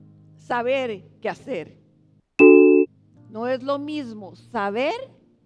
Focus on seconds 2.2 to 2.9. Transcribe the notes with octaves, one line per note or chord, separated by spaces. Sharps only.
D4 F#4 A4 E7